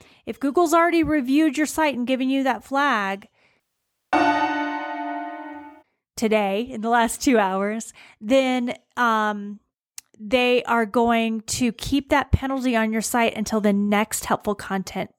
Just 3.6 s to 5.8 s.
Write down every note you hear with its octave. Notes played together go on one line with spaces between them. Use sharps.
D4 D#4 F4 D#5 F#5 A5